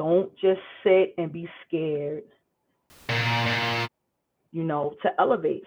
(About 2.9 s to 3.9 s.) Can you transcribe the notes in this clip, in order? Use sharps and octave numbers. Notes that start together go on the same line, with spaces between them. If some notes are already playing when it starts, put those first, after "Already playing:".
A#2
A#2